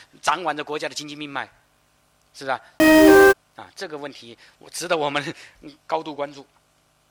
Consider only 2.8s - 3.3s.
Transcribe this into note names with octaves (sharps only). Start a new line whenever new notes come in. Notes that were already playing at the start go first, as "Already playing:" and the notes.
Already playing: D#4 D#5
G4
C5